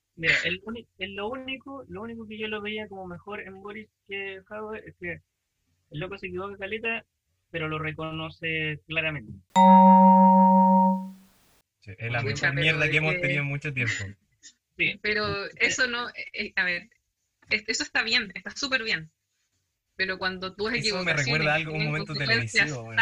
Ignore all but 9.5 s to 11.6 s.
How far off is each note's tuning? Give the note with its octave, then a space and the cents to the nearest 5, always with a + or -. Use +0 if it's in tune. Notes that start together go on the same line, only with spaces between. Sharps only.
G3 -45 C#5 +0 A#5 +0